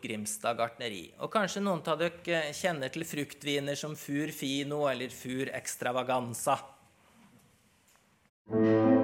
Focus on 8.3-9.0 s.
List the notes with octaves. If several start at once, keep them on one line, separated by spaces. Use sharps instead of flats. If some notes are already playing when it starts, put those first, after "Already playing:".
A2 A3
C4